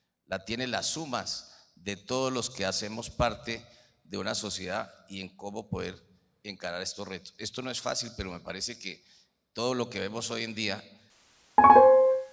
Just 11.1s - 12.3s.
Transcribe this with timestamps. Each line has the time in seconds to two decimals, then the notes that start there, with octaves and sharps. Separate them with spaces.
11.58 G#5
11.64 C#6
11.70 G#5
11.75 C5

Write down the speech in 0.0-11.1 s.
la tiene las sumas de todos los que hacemos parte de una sociedad y en cómo poder encarar estos retos. Esto no es fácil, pero me parece que todo lo que vemos hoy en día